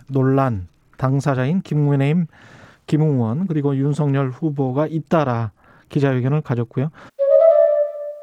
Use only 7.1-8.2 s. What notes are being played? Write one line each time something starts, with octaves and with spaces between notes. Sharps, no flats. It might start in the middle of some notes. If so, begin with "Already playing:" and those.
C#5
D#5
E5
D5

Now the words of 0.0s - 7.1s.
논란 당사자인 김국민의힘 김웅원 그리고 윤석열 후보가 잇따라 기자회견을 가졌고요.